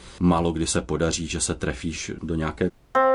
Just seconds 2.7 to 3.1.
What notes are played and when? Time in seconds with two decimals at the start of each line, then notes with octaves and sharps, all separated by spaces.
2.95 C4